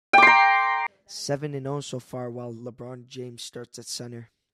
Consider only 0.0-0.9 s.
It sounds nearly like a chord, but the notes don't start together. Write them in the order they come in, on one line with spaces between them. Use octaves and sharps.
G5 D6 C6 A#5